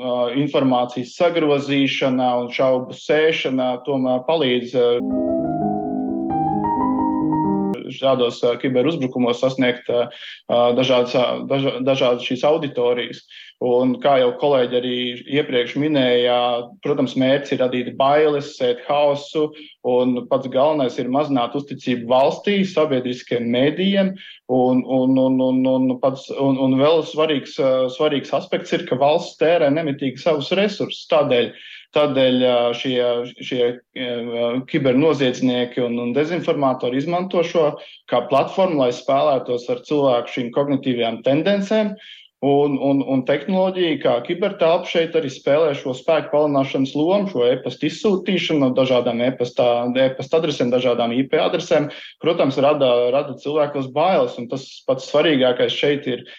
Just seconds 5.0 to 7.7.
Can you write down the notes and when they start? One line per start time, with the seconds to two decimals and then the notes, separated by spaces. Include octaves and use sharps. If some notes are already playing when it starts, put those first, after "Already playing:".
Already playing: G#3 C4
5.10 D#5
5.16 E4
5.28 E5
5.39 D#3
5.44 F5
5.61 G#3 F#5
5.84 C4
6.07 E4
6.30 D#3 G5
6.47 G#5
6.52 G#3
6.64 A#5
6.76 C4 B5
6.98 D#4 A#5
7.21 D#3
7.32 A#5
7.44 G3